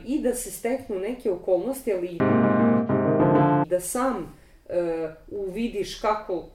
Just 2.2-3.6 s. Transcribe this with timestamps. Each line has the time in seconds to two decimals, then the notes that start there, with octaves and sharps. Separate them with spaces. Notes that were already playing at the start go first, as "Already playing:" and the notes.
Already playing: G#2 C3
2.29 A#2
2.43 G#2
2.59 A#2
2.89 G#2 C3
3.04 C3 D#3
3.20 D3 F3
3.35 D3 F3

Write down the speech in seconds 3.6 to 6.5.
da sam uh, uvidiš kako,